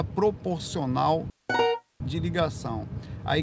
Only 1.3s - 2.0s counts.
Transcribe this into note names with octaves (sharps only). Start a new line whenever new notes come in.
A#4 F#5 A#5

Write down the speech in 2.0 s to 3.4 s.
de ligação. Aí